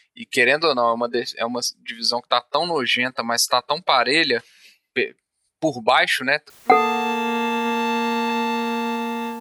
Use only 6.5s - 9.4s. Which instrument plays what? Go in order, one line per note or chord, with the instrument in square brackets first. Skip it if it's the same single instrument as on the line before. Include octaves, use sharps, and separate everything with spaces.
[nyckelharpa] A#3 A5 [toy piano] A4 F#5